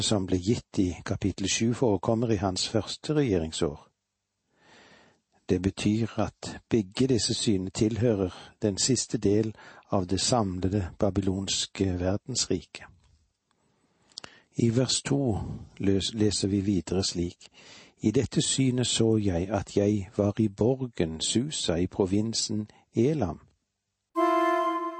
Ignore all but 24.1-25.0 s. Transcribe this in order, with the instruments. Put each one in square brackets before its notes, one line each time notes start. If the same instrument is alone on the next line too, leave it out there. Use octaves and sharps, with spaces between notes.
[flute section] E4 F4 C6